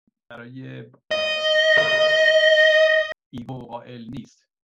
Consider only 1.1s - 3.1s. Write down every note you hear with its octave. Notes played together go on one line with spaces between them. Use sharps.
D#5
D#5